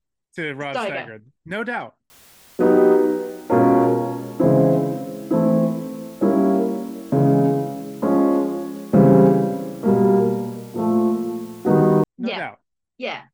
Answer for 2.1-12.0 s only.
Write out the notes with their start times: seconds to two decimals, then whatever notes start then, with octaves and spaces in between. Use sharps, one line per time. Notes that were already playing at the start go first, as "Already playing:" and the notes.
2.59 F#3 B3 D#4 G4
3.50 B2 G#3 C#4 F4 A#4
4.40 C#3 E3 G#3 C4 E4
5.31 E3 A3 C4 E4
6.21 G3 A#3 C#4 E4
7.12 C#3 E3 G#3
8.02 F3 G#3 C#4
8.93 C#3 E3 G3 C4
9.83 B2 G3 A#3
10.74 A#2 F3 A3
11.65 D#3 G3 B3 D#4 F#4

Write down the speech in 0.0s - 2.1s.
To Rod Steiger. Steiger. No doubt.